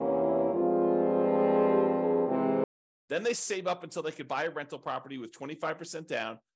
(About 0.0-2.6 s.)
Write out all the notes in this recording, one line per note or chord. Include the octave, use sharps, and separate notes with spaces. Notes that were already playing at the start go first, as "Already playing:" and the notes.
Already playing: E2 C3 E3 A#3 C#4
E4
G2 F3 G#3 C4 F4
G#4
G4
G#4
C3 E3 G#3 C4 G4